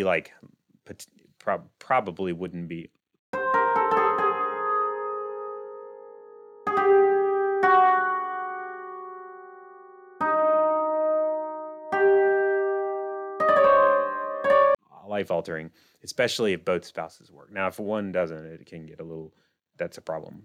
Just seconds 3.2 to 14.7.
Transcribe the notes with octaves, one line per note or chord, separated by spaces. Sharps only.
C5
A#4
A4
A4
G#4
G#4
G#4
G4
F#4
D#4
G4
D#5
D5
C#5
C5
C#5
D5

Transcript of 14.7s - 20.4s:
life altering, especially if both spouses work. Now, if one doesn't, it can get a little, that's a problem.